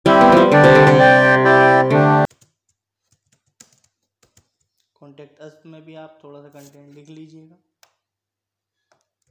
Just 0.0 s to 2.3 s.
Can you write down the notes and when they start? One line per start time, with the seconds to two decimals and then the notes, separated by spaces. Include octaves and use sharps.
0.06 G3 C4 E4 G4
0.21 B3
0.32 F3 G3
0.52 D3 D4 G4 D5
0.64 C3
0.75 D3
0.87 C3
0.98 G4 D5 G5
1.44 E4 G4 D5 G5
1.90 D3 A3 D4 G4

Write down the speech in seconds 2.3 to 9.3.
कॉन्टेक्ट अस में भी आप थोड़ा सा कंटेंट लिख लीजिएगा।